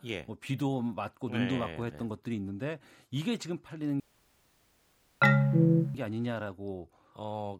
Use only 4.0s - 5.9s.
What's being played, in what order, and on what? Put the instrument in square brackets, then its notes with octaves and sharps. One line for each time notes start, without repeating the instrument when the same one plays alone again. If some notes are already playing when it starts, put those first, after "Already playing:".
[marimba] C#3 G#3 A#6
[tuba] E3